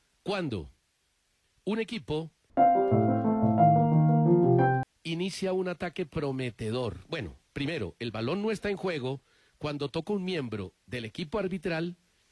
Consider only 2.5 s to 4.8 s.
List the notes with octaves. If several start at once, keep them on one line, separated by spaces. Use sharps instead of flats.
C4 F5
G3
A2
C4
A3
A2
D#3 F5
A#3
D#3
A#3
F3
C3
C4 G5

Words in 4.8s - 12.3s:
inicia un ataque prometedor. Bueno, primero, el balón no está en juego cuando toca un miembro del equipo arbitral,